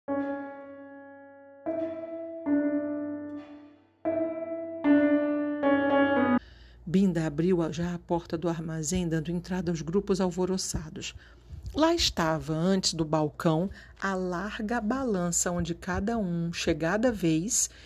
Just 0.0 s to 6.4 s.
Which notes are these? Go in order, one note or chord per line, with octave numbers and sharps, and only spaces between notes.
C#4
E4
D4
E4
D4
C#4
C#4
B3